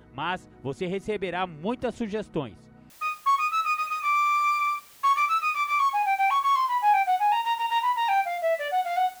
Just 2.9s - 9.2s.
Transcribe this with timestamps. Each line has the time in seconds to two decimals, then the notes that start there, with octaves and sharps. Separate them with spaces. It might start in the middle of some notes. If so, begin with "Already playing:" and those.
3.01 D#6
3.26 C#6
3.38 D#6
3.51 E6
3.65 D#6
3.77 D#6
3.90 D#6
4.03 D6
5.03 C#6
5.16 D6
5.29 E6
5.42 D#6
5.55 D6
5.67 D6
5.79 C#6
5.93 G#5
6.06 G5
6.18 G5
6.30 C#6
6.43 C#6
6.55 C6
6.68 B5
6.82 G#5
6.94 G5
7.06 F#5
7.20 G#5
7.32 A#5
7.45 A#5
7.58 A#5
7.70 A#5
7.83 B5
7.96 A#5
8.08 G5
8.25 F5
8.42 E5
8.59 D5
8.72 F#5
8.85 F5
8.97 F#5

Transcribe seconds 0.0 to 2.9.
mas você receberá muitas sugestões.